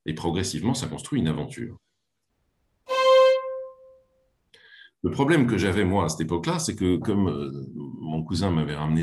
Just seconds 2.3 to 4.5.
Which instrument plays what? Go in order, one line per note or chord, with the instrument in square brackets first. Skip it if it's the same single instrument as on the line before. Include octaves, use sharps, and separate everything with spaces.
[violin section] C5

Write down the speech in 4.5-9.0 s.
Le problème que j'avais moi à cette époque-là, c'est que comme mon cousin m'avait ramené